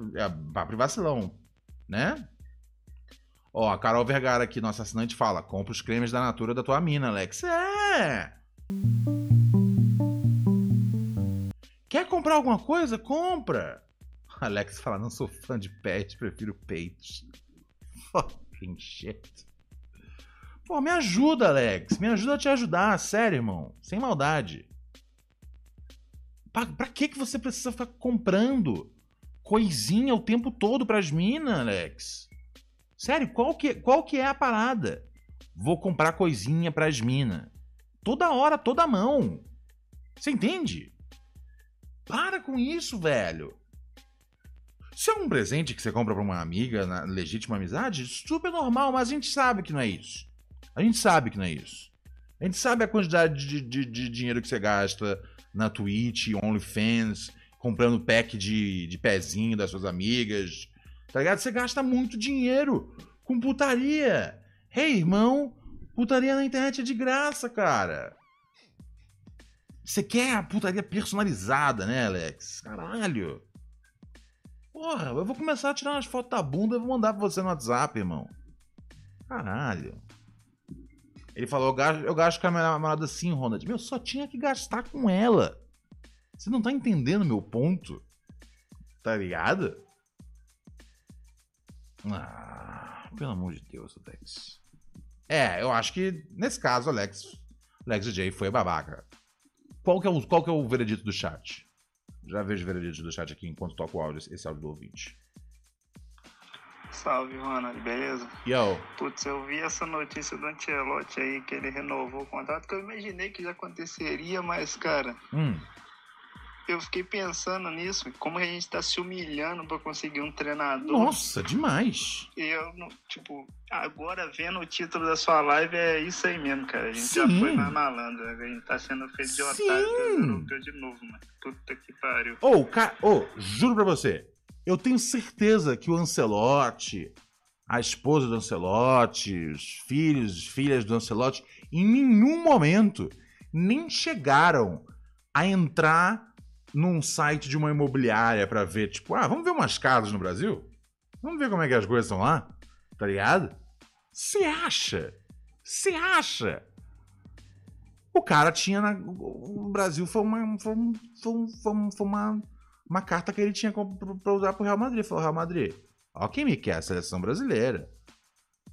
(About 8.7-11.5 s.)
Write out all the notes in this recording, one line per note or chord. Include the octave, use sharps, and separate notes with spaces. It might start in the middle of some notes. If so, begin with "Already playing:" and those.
Already playing: G3
A#2
D4
A#2
G3
A#2
D4
A#2
G3
A#2
A3
G2